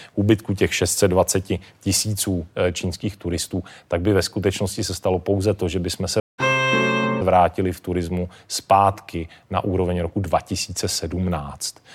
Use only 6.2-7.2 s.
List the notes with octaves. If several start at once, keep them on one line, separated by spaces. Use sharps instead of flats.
C3 C5
F#3 A3 C#4
C3